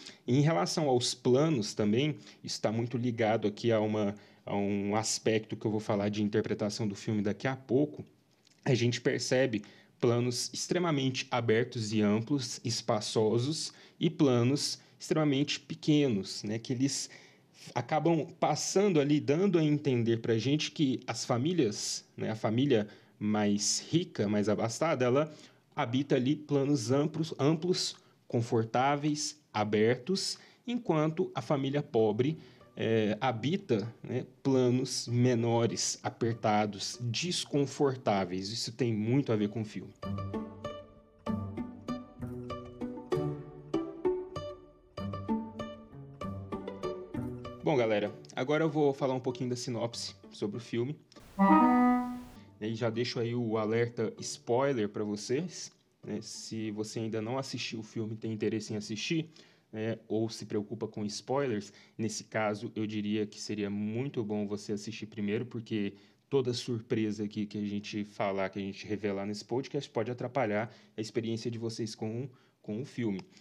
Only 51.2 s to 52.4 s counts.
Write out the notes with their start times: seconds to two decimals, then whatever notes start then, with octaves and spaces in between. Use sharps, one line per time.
51.39 G3
51.50 D#4
51.60 B3